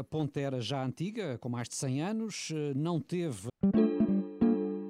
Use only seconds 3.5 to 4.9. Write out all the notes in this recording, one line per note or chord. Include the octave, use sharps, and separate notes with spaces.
G3
G3 A3 D4 F4 A4
A3
G3
G3 A#3 D4 F4 A4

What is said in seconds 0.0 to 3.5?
ponte era já antiga, com mais de 100 anos, eh, não teve